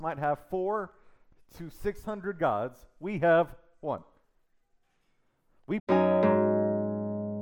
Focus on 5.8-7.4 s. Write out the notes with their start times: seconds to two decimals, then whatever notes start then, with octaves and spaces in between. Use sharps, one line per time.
5.88 F#2 D#4 G#5
6.23 G#2